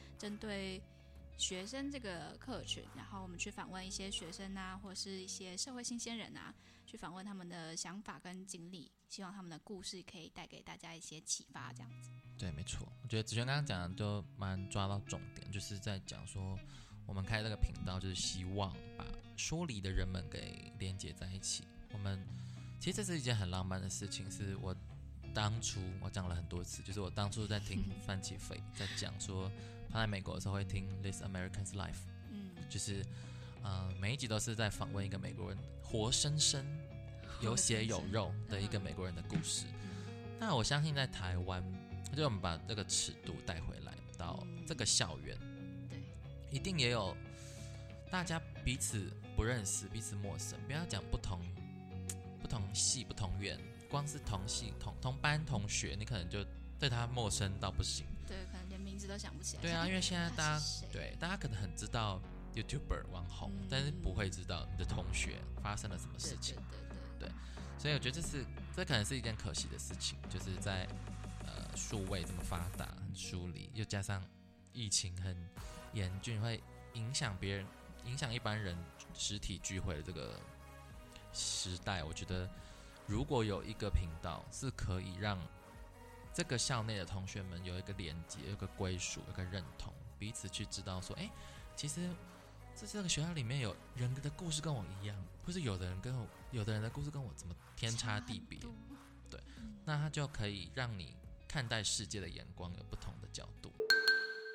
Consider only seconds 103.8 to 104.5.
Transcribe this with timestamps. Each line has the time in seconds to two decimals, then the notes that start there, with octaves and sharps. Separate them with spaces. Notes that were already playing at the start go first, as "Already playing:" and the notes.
Already playing: A4
103.90 G6
104.08 G6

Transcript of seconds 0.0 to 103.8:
针对。学生这个客群，然后我们去访问一些学生啊，或者是一些社会新鲜人啊，去访问他们的想法跟经历，希望他们的故事可以带给大家一些启发，这样子。对，没错，我觉得子轩刚刚讲的都蛮抓到重点，就是在讲说我们开这个频道，就是希望把疏离的人们给连接在一起。我们其实这是一件很浪漫的事情，是我。当初我讲了很多次，就是我当初在听范启飞在讲说 他在美国的时候会听《This American's Life》，嗯，就是呃每一集都是在访问一个美国人，活生生有血有肉的一个美国人的故事。那我相信在台湾，就我们把这个尺度带回来到这个校园，对，一定也有大家彼此不认识、彼此陌生，不要讲不同不同系、不同院。光是同系同同班同学，你可能就对他陌生到不行。对，可能连名字都想不起来。对啊， 因为现在大家对大家可能很知道 YouTuber 网红，但是不会知道你的同学发生了什么事情。对对对。对，所以我觉得这是这可能是一件可惜的事情，就是在呃数位这么发达、很疏离，又加上疫情很严峻，会影响别人、影响一般人实体聚会的这个时代，我觉得。如果有一个频道是可以让这个校内的同学们有一个连接、有个归属、有个认同，彼此去知道说，哎，其实在这个学校里面有人的故事跟我一样，或是有的人跟我，有的人的故事跟我怎么天差地别，对那他就可以让你看待世界的眼光有不同的角度。